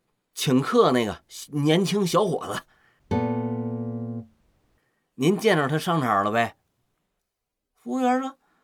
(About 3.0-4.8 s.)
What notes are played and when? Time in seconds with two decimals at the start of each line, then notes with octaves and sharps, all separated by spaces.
3.11 A#2 B3 A4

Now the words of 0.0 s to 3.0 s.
请客那个年轻小伙子，